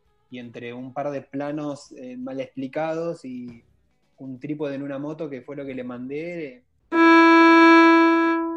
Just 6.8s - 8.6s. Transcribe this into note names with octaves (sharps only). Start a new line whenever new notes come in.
E4